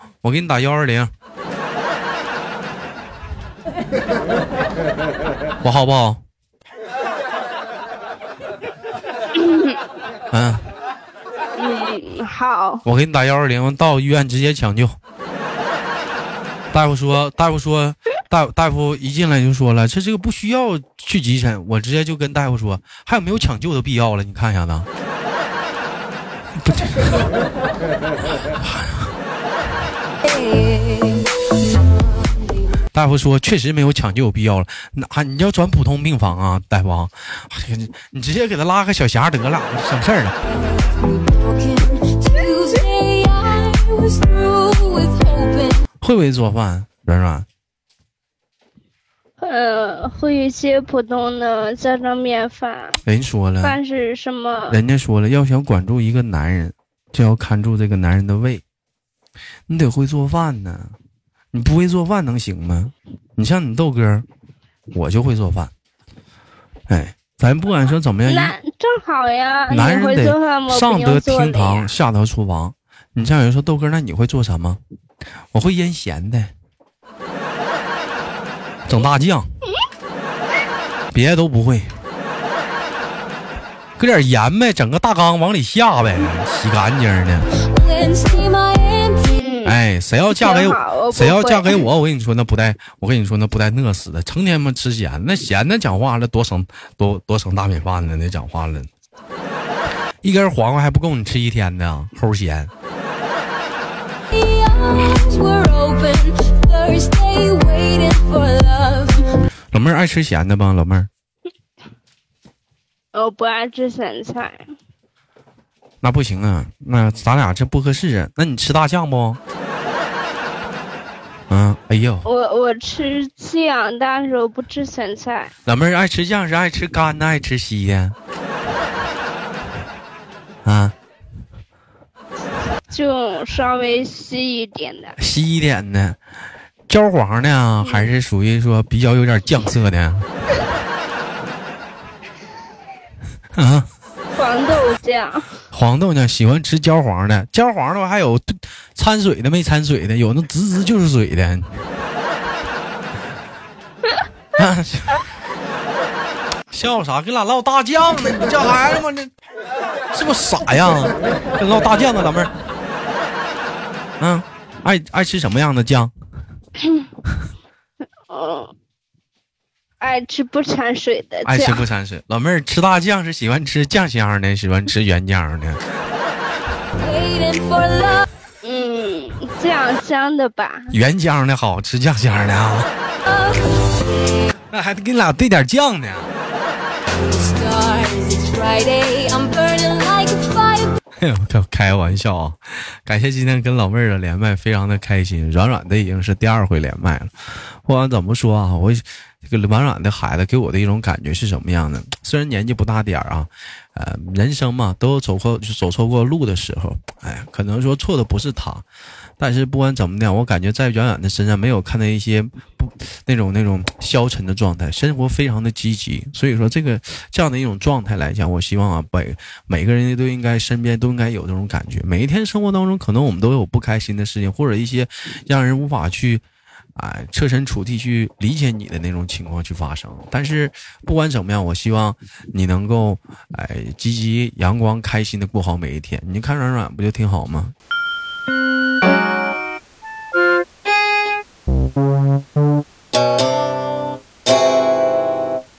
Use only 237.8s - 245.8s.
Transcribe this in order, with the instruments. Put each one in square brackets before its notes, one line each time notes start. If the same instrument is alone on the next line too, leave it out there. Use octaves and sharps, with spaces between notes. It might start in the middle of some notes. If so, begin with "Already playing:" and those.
[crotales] F6
[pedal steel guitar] C4 [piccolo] F#6
[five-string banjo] F#3 G#3 C#4 [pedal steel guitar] D#4 F#4 D6 [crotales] D7
[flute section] A5
[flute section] F4 C5 [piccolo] F6
[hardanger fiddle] G#4
[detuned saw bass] C2
C#3
D3
[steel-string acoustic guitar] B2 C#4
G2 C3 D4
G#2 C3 E3 C4 E4 F#4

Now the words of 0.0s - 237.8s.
我给你打幺二零，我好不好？嗯，嗯，好，我给你打幺二零，到医院直接抢救。大夫说，大夫说，大大夫一进来就说了，这这个不需要去急诊，我直接就跟大夫说，还有没有抢救的必要了？你看一下子。不对，大夫说确实没有抢救有必要了，那你要转普通病房啊，大夫啊，哎你你直接给他拉个小匣得了，省事儿了。会不会做饭，软软？呃，会一些普通的家常便饭。人说了，饭是什么？人家说了，要想管住一个男人，就要看住这个男人的胃。你得会做饭呢，你不会做饭能行吗？你像你豆哥，我就会做饭。哎，咱不管说怎么样，那正好呀，男人得上得厅堂，。下得厨房。你像有人说豆哥，那你会做什么？我会腌咸的，整大酱，别的都不会。搁点盐呗，整个大缸往里下呗，洗干净的。哎，谁要嫁给我谁要嫁给我，我跟你说那不带，我跟你说那不带饿死的，成天嘛吃咸，那咸的讲话了多省多多省大米饭呢，那讲话了，一根黄瓜还不够你吃一天呢，齁咸。老妹儿爱吃咸的吧？老妹儿，我不爱吃咸菜。那不行啊，那咱俩这不合适啊。那你吃大酱不？嗯， 哎呦，我我吃酱，但是我不吃咸菜。老妹儿爱吃酱是爱吃干的，爱吃稀的？啊，就稍微稀一点的，稀一点的，焦黄的啊，还是属于说比较有点酱色的？啊，黄豆酱。黄豆呢？喜欢吃焦黄的，焦黄的话还有掺水的没掺水的，有那直直就是水的。笑啥？跟俩唠大酱呢？你叫孩子吗？这是不是傻呀？跟唠大酱呢，老妹儿。嗯，爱爱吃什么样的酱？嗯，爱吃不掺水的爱吃。不掺水。老妹儿吃大酱是喜欢吃酱香的，喜欢吃原酱的。Waiting for love. 嗯，酱香的吧。原浆的好吃酱香的啊。那还得给你俩兑点酱呢。哎呦，开开玩笑啊！感谢今天跟老妹儿的连麦，非常的开心。软软的已经是第二回连麦了。不管怎么说啊，我这个软软的孩子给我的一种感觉是什么样的？虽然年纪不大点儿啊，呃，人生嘛都走过走错过路的时候。哎，可能说错的不是他，但是不管怎么的，我感觉在软软的身上没有看到一些不那种那种消沉的状态，生活非常的积极。所以说这个这样的一种状态来讲，我希望啊，每每个人都应该身边都应该有这种感觉。每一天生活当中，可能我们都有不开心的事情，或者一些让人无法去。哎，设身处地去理解你的那种情况去发生，但是不管怎么样，我希望你能够哎积极、阳光、开心的过好每一天。你看软软不就挺好吗？